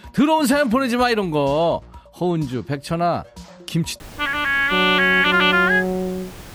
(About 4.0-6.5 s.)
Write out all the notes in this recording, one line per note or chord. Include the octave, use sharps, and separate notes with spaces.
D4
C#4
D4
C#4
F#3 D4
C#4
F#3 D4
F4
D4
F4
G#4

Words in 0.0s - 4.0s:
들어온 사연 보내지 마, 이런 거. 허은주, 백천아, 김치